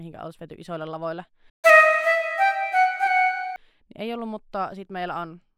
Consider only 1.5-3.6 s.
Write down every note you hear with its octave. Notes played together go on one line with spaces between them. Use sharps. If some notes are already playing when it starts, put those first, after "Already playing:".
E5
D#5
E5
G5
F#5
G5
F#5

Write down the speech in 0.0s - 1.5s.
mihinkä olisi vety isoille lavoille.